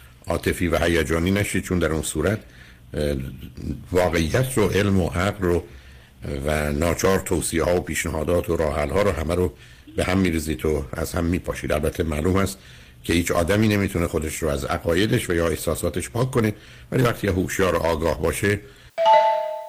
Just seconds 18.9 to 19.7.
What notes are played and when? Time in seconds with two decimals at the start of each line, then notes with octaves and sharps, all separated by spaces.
18.98 E5
19.06 A5
19.13 D#5